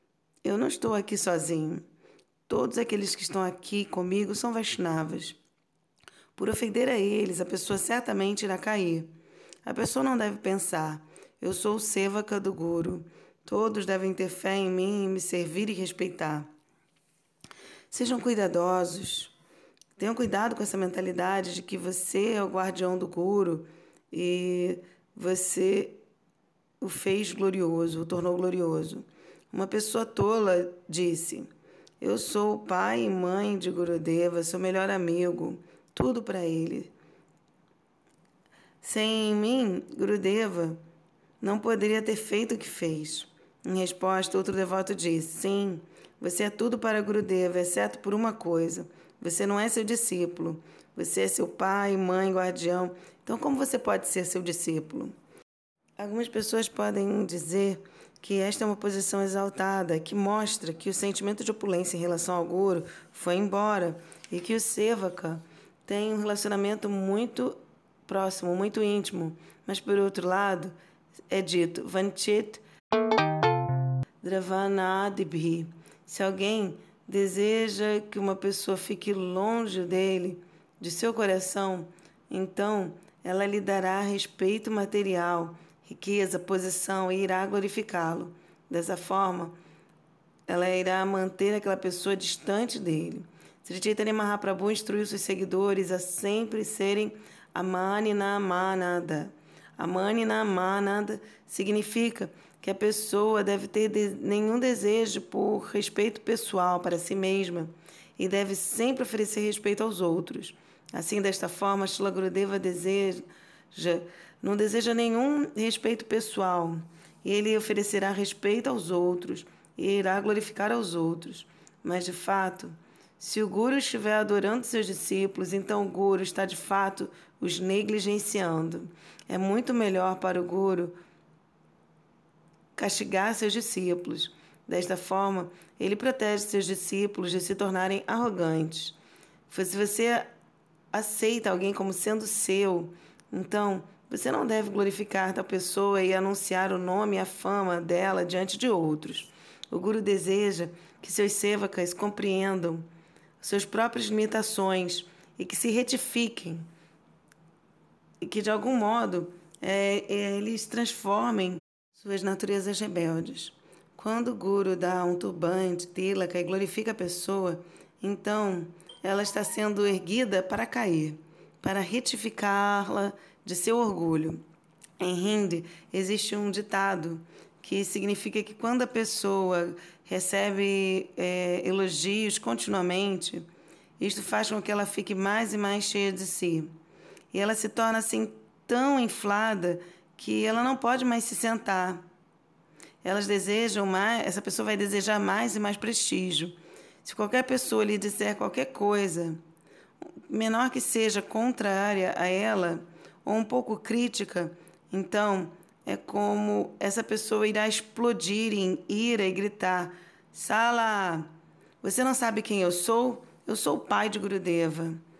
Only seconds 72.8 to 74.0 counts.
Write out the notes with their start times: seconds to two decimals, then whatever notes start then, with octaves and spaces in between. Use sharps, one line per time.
72.92 A3 A#3
73.11 A4
73.18 D#3 D#4 G4
73.43 C3 F4 A4
73.69 C3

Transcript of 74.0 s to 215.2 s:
Dravanadibhi. Se alguém deseja que uma pessoa fique longe dele, de seu coração, então ela lhe dará respeito material, riqueza, posição e irá glorificá-lo. Dessa forma, ela irá manter aquela pessoa distante dele. Sri Chaitanya Mahaprabhu instruiu seus seguidores a sempre serem amani na manada. Amani na manada significa que a pessoa deve ter de, nenhum desejo por respeito pessoal para si mesma e deve sempre oferecer respeito aos outros. Assim, desta forma, Shila Gurudeva deseja, não deseja nenhum respeito pessoal e ele oferecerá respeito aos outros e irá glorificar aos outros. Mas, de fato, se o Guru estiver adorando seus discípulos, então o Guru está de fato os negligenciando. É muito melhor para o Guru castigar seus discípulos. Desta forma, ele protege seus discípulos de se tornarem arrogantes. Se você aceita alguém como sendo seu, então você não deve glorificar tal pessoa e anunciar o nome e a fama dela diante de outros. O Guru deseja que seus sevakas compreendam suas próprias limitações e que se retifiquem e que de algum modo é, eles transformem suas naturezas rebeldes. Quando o Guru dá um turbante, tilaka e glorifica a pessoa, então ela está sendo erguida para cair, para retificá-la de seu orgulho. Em Hindi existe um ditado que significa que quando a pessoa recebe é, elogios continuamente, isto faz com que ela fique mais e mais cheia de si. E ela se torna assim tão inflada que ela não pode mais se sentar. Elas desejam mais, essa pessoa vai desejar mais e mais prestígio. Se qualquer pessoa lhe disser qualquer coisa, menor que seja contrária a ela ou um pouco crítica, então é como essa pessoa irá explodir em ira e gritar: Sala, você não sabe quem eu sou? Eu sou o pai de Gurudeva.